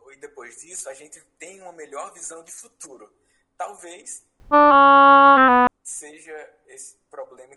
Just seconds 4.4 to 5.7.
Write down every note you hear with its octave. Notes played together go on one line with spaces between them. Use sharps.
D4
C#4
C4
B3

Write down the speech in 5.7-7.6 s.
seja esse problema